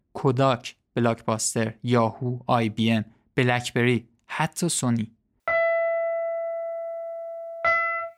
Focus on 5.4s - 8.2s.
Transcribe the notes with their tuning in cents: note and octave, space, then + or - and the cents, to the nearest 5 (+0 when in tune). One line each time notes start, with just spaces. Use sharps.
E5 +20
E5 +30